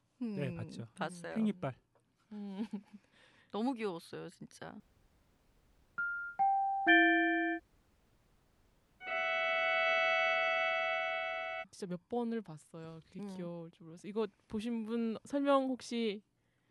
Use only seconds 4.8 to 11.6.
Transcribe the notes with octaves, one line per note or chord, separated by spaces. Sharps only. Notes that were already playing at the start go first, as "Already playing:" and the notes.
F6
G5
E4 F5 G6 A6 D7 G7
E5 F#5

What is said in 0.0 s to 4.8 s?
네, 음, 봤죠. 봤어요. 행이빨. 음, 너무 귀여웠어요, 진짜.